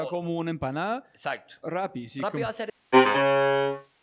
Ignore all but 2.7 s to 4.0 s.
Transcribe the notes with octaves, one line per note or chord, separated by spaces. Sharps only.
C3
G#2
C#3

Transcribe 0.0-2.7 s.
todo. como una empanada? Exacto. Rappi, sí. Rappi como- va a ser